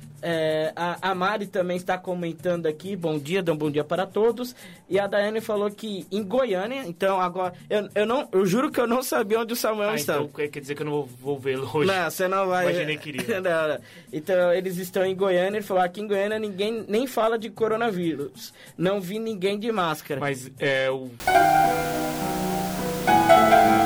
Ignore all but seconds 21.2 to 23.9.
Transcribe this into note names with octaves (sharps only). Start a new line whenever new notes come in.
F#5
D#3 F5 G5
B3
D#4
F#3
D#3
B3
A2 F#5 G#5
E5 F#5
A3
F5 G5
A2